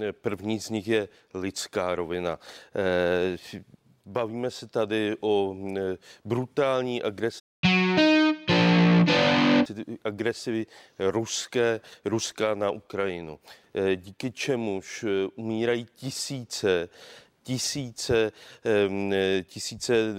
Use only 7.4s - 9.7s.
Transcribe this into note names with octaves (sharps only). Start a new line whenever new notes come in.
F#3
D#4
F3 D4
B3 D4